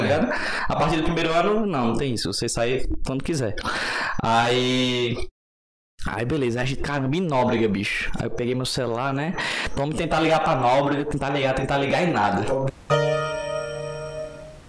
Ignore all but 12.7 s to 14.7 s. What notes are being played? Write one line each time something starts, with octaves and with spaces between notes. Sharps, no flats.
D3 A#4 D5 D#5 D#6